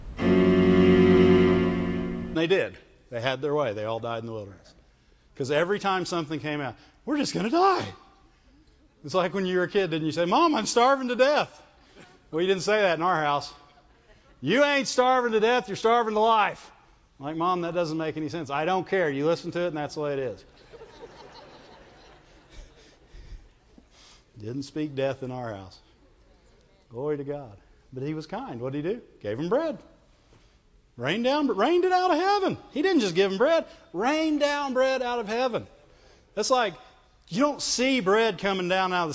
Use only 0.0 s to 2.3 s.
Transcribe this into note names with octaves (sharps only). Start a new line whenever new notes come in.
F#2 F3 A#3